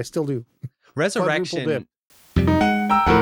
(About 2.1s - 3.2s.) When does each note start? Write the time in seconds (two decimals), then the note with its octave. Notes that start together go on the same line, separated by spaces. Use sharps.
2.36 F2 C3 G3
2.47 D#4
2.61 G#3 F#5
2.90 G5 A#5 E6
3.06 D2 A2 F3 A#4 F#5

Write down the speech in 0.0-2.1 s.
I still do. Resurrection.